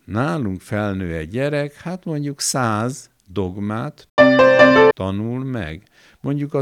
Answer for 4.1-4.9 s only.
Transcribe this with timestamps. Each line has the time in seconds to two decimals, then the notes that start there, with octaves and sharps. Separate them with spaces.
4.18 C3 D5
4.39 C5
4.59 C3 D5
4.76 A4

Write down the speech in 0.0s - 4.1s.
nálunk felnő egy gyerek, hát mondjuk száz dogmát